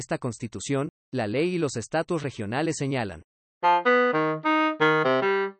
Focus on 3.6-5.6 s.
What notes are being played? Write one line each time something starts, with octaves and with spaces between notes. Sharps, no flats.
F3
B3
D#3
D#4
D#3
C3
G3